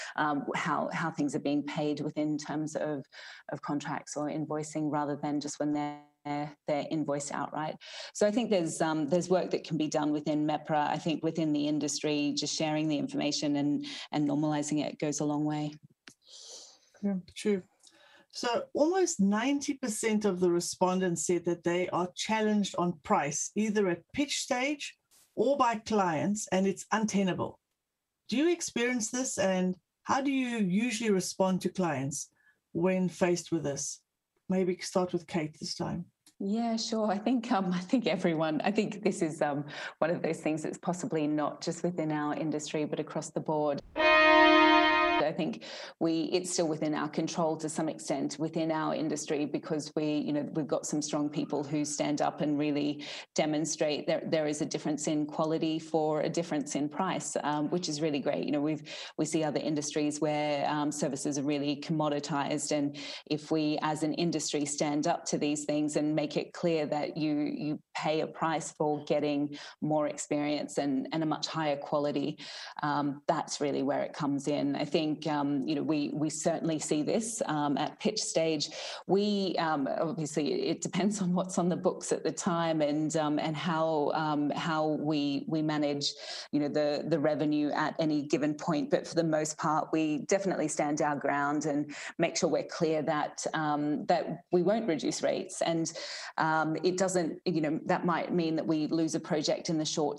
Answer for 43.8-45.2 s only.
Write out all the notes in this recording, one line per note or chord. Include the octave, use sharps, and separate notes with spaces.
D#4 F4 D#5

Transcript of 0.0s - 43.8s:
um, how how things are being paid within terms of of contracts or invoicing rather than just when they're they're invoiced outright. So I think there's um, there's work that can be done within MEPRA. I think within the industry, just sharing the information and and normalising it goes a long way. Yeah, true. So almost 90% of the respondents said that they are challenged on price, either at pitch stage or by clients, and it's untenable. Do you experience this? And how do you usually respond to clients when faced with this? Maybe start with Kate this time. Yeah, sure. I think um, I think everyone. I think this is um, one of those things that's possibly not just within our industry, but across the board.